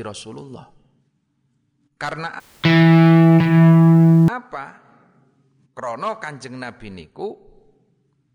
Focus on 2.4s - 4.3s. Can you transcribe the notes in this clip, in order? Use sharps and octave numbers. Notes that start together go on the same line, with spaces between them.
E3
E3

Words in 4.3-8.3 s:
apa? Krono kanjeng Nabi niku